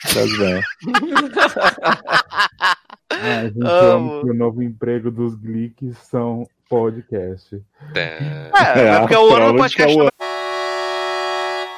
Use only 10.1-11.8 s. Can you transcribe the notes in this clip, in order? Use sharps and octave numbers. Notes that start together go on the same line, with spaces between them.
F#4 D5 E5 G#5 A#5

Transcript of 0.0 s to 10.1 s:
das véias. Ah, a gente Amo. que o novo emprego dos Gleeks são podcast. Tá. É, É, é porque é o ano do é podcast o no ano.